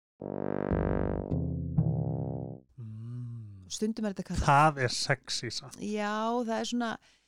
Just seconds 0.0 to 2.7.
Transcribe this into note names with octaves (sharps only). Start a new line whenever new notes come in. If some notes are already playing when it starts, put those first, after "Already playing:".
G1
G#1 E2
E2 C3
C2 A#2 D#3 E3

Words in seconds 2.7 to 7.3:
mm. Stundum er þetta kallað það er sexy samt. Já, það er svona